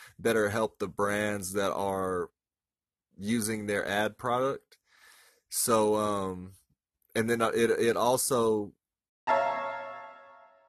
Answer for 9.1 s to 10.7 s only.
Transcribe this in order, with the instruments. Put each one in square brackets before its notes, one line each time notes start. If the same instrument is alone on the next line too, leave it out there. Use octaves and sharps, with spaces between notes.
[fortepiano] C#5 E5 F5 A5 A#5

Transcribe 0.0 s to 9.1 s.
better help the brands that are using their ad product. So, um, and then it it also